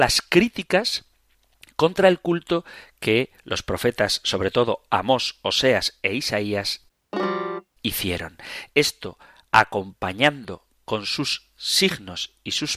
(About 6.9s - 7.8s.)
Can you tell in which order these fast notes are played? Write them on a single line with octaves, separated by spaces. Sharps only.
G#3 F#4 G3 F3